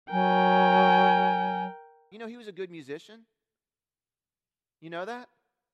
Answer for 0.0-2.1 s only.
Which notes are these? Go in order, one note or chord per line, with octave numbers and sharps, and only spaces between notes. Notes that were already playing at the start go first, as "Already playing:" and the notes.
F#3 A#4 G5 G#5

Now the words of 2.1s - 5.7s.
You know, he was a good musician. You know that?